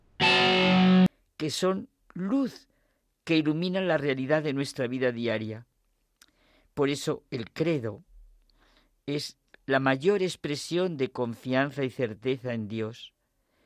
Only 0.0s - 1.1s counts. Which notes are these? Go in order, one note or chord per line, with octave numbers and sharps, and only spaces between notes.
F#3 A5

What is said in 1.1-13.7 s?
que son luz que iluminan la realidad de nuestra vida diaria. Por eso el credo es la mayor expresión de confianza y certeza en Dios.